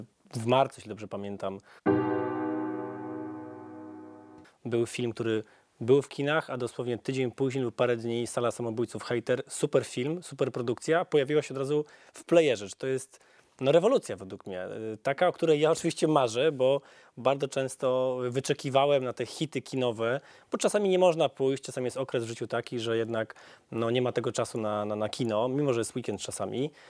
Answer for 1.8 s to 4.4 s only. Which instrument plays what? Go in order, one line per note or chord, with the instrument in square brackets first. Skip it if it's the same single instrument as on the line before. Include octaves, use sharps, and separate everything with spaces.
[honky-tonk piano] G#2 B2 G4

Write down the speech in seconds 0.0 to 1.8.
w marcu, jeśli dobrze pamiętam,